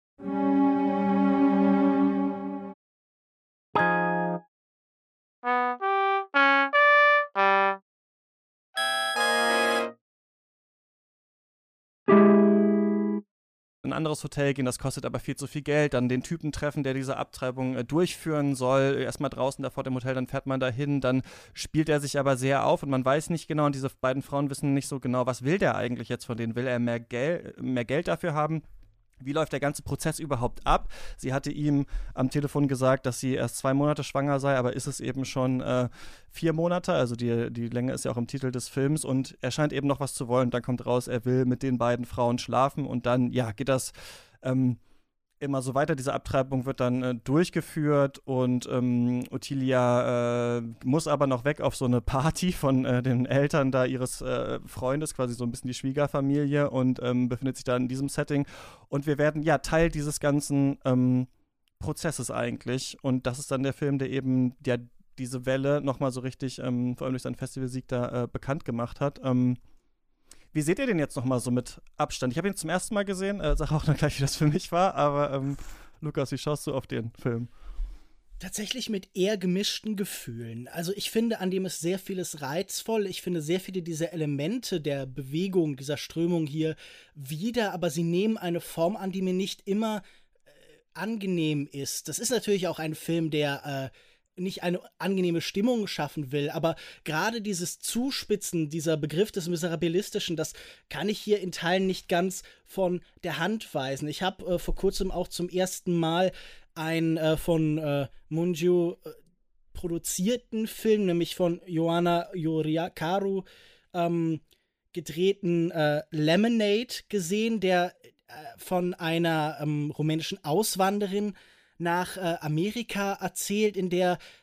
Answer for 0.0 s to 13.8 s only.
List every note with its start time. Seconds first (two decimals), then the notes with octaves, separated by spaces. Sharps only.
0.24 G3 C#4
3.75 F3 D#4 G#4 G#5 G#6
5.45 B3
5.82 G4
6.35 C#4
6.74 D5
7.37 G3
8.77 E5 G5 G#6
9.16 A#2 A#3 C5 D#5 G#5 G#6
9.49 C#4 E4 C5
12.08 G#3 E4 G4 G#4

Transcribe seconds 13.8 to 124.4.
in ein anderes Hotel gehen, das kostet aber viel zu viel Geld, dann den Typen treffen, der diese Abtreibung äh, durchführen soll, erstmal draußen da vor dem Hotel, dann fährt man dahin, dann spielt er sich aber sehr auf und man weiß nicht genau und diese beiden Frauen wissen nicht so genau, was will der eigentlich jetzt von denen, will er mehr, Gel mehr Geld dafür haben? Wie läuft der ganze Prozess überhaupt ab? Sie hatte ihm am Telefon gesagt, dass sie erst zwei Monate schwanger sei, aber ist es eben schon äh, vier Monate? Also die, die Länge ist ja auch im Titel des Films und er scheint eben noch was zu wollen. Dann kommt raus, er will mit den beiden Frauen schlafen und dann, ja, geht das ähm, immer so weiter. Diese Abtreibung wird dann äh, durchgeführt und ähm, Ottilia äh, muss aber noch weg auf so eine Party von äh, den Eltern da ihres äh, Freundes, quasi so ein bisschen die Schwiegerfamilie und ähm, befindet sich da in diesem Setting. Und wir werden ja Teil dieses ganzen ähm, Prozesses eigentlich. Und das ist dann der Film, der eben ja, diese Welle nochmal so richtig, ähm, vor allem durch seinen Festivalsieg da äh, bekannt gemacht hat. Wie seht ihr den jetzt nochmal so mit Abstand? Ich habe ihn zum ersten Mal gesehen, äh, sag auch dann gleich, wie das für mich war, aber ähm, Lukas, wie schaust du auf den Film? Tatsächlich mit eher gemischten Gefühlen. Also ich finde, an dem ist sehr vieles reizvoll. Ich finde sehr viele dieser Elemente der Bewegung, dieser Strömung hier wieder, aber sie nehmen eine Form an, die mir nicht immer äh, angenehm ist. Das ist natürlich auch ein Film, der äh, nicht eine angenehme Stimmung schaffen will, aber gerade dieses Zuspitzen, dieser Begriff des Miserabilistischen, das kann ich hier in Teilen nicht ganz von der Hand weisen. Ich habe äh, vor kurzem auch zum ersten Mal einen äh, von äh, Munju äh, produzierten Film, nämlich von Joanna Yoriakaru, ähm, gedrehten äh, Lemonade gesehen, der von einer ähm, rumänischen Auswanderin nach äh, Amerika erzählt, in der